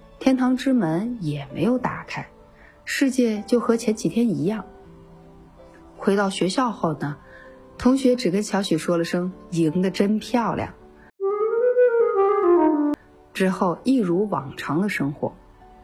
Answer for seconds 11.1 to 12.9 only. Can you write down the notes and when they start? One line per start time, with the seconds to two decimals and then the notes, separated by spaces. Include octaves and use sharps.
11.20 G4
11.31 G#4
11.41 A4
11.50 A#4
11.59 B4
11.74 B4
11.88 A#4
12.01 G#4
12.14 G4
12.29 G#4
12.43 F4
12.57 D#4
12.71 D4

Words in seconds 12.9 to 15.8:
之后一如往常的生活，